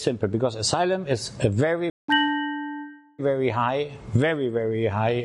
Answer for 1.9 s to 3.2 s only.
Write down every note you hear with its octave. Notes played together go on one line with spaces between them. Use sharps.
D4 A5 G6 A#6 F#7